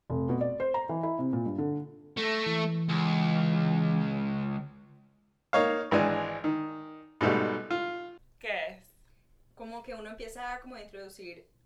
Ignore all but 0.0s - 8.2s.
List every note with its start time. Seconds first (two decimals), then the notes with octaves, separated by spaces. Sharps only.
0.10 F1
0.29 B2
0.41 D5
0.60 C5
0.74 A#5
0.89 E3
1.03 E4
1.19 C3
1.33 A#2
1.46 G2
1.58 D3
2.17 A3 A#6
2.46 E3
2.89 C#2
5.53 A#3 D#4 C#5 F5
5.91 G#1 E3 G#3 D4 G#5
6.44 D#3
7.21 G#2 B2 G3 A3
7.71 F4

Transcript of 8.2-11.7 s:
¿qué es? Como que uno empieza como a introducir